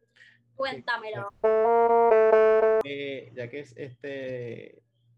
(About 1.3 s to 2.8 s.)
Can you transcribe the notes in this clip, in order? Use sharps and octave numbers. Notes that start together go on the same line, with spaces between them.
A3
A#3
A#3
A3
A3
A3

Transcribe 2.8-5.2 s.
Ya que, es este,